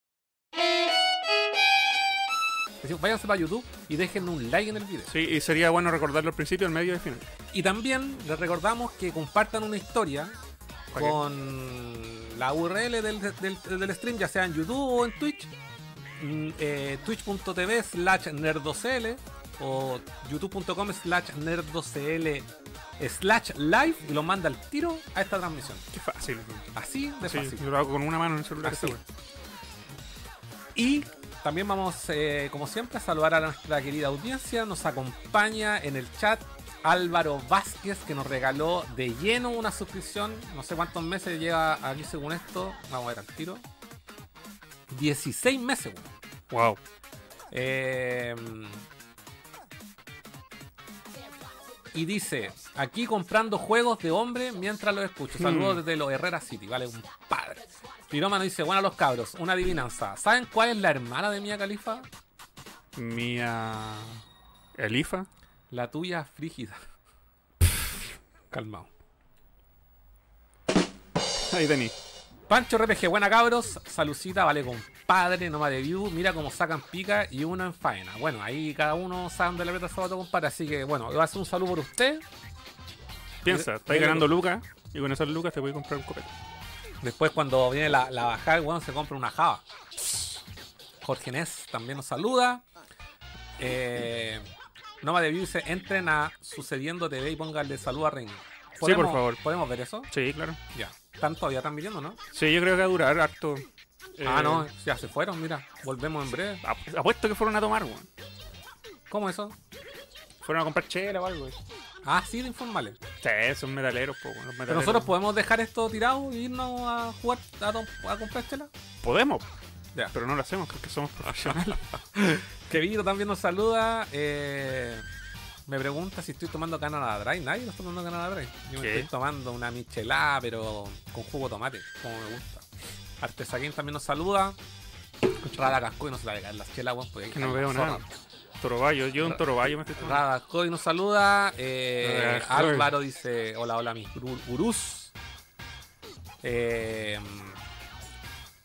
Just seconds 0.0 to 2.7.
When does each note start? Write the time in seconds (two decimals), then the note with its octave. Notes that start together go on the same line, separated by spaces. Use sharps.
0.54 E4 F4
0.90 F#5
1.24 G#4 E5
1.54 G5 G#5
1.92 G5
2.30 E6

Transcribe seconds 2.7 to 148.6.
decimos, váyanse para YouTube y dejen un like en el video. Sí, y sería bueno recordarlo al principio, al medio y al final. Y también les recordamos que compartan una historia con la URL del, del- del stream, ya sea en YouTube o en Twitch. Mm, eh, twitch.tv slash nerdocl o youtube.com slash nerdocl slash live y lo manda al tiro a esta transmisión. Qué fácil. Así de Sí, fácil. yo lo hago con una mano en el celular. Así. Y también vamos, eh, como siempre, a saludar a nuestra querida audiencia. Nos acompaña en el chat Álvaro Vázquez, que nos regaló de lleno una suscripción. No sé cuántos meses lleva aquí según esto. Vamos a ver al tiro. 16 meses. Wow. Eh, y dice, aquí comprando juegos de hombre mientras los escucho. Saludos Hmm. desde los Herrera City, vale, un padre. Pirómano dice, bueno los cabros, una adivinanza. ¿Saben cuál es la hermana de Mia Califa? Mía. Elifa. La tuya frígida. Calmado. Ahí tení. Pancho RPG, buena cabros. Salucita, vale compadre, no de view. Mira cómo sacan pica y uno en faena. Bueno, ahí cada uno sabe le mete el zapato, compadre. Así que bueno, voy a hacer un saludo por usted. Piensa, Mira- estás mira- ganando lucas y con esas lucas te voy a comprar un copete. Después cuando viene la, la bajada, bueno, se compra una java. Jorge Nes también nos saluda. Eh, Nova de View dice, entren a Sucediendo TV y pónganle salud a Reina. por favor. ¿Podemos ver eso? Sí, claro. Ya. ¿Están todavía transmitiendo, no? Sí, yo creo que va a durar harto. Ah, Eh, no, ya se fueron, mira. Volvemos en breve. ap- Apuesto que fueron a tomar, weón. ¿Cómo eso? Fueron a comprar chela o algo. Ah, sí, de informales. Sí, son metaleros, po, Pero nosotros podemos dejar esto tirado e irnos a jugar, a, comprar chela. Podemos, Ya. pero no lo hacemos porque somos profesionales. Kevin también nos saluda. eh, me pregunta si estoy tomando Canada Dry. Nadie está tomando Canada Dry. Yo me estoy tomando una michelada, pero con jugo de tomate, como me gusta. Artesaquín también nos saluda. Rada Cascoy no se la las chelas, weón, porque que no veo nada. Toroballo, yo un toroballo me estoy tomando. Rada Cascoy nos saluda. eh. Álvaro dice: Hola, hola, mis gurús. Eh,